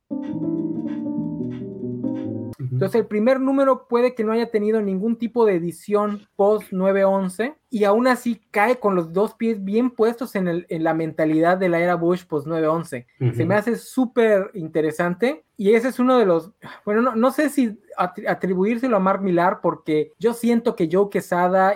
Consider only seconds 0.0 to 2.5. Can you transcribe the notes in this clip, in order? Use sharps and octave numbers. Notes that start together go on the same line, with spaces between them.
C4 D4
D#4
E3
D4 E4
G3
D#4
A#3 D#4
D4
A#3
D4
E2
B2
G3
B2
C4 D#4
A2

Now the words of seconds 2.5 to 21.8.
Entonces el primer número puede que no haya tenido ningún tipo de edición post 911 y aún así cae con los dos pies bien puestos en, el, en la mentalidad de la era Bush post 911. Se me hace súper interesante y ese es uno de los, bueno, no, no sé si atribuírselo a Mark Millar porque yo siento que Joe Quesada